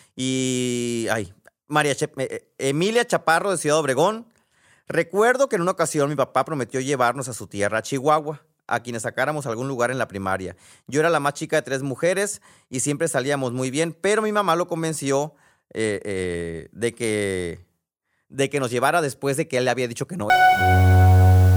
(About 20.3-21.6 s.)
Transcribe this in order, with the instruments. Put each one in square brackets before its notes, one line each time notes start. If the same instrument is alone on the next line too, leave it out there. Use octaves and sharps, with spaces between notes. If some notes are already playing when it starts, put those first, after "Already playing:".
Already playing: [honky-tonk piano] F#5
[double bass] F#2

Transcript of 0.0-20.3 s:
Y, ay, María Che- eh, Emilia Chaparro de Ciudad Obregón. Recuerdo que en una ocasión mi papá prometió llevarnos a su tierra, Chihuahua, a quienes sacáramos a algún lugar en la primaria. Yo era la más chica de tres mujeres y siempre salíamos muy bien, pero mi mamá lo convenció eh, eh, de que de que nos llevara después de que él le había dicho que no.